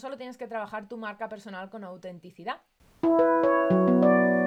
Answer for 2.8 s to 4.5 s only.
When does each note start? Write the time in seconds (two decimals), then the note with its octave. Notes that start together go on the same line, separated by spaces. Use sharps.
3.03 E4
3.19 B4
3.43 C#5
3.70 F#3
3.88 B3
4.02 D5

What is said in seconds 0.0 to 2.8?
solo tienes que trabajar tu marca personal con autenticidad,